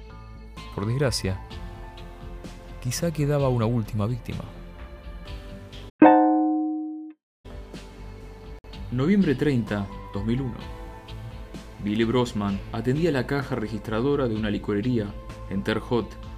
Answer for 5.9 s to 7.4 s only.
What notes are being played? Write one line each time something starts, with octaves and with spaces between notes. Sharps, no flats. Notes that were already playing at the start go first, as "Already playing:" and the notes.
D#4 C5 D#5 F#5 A5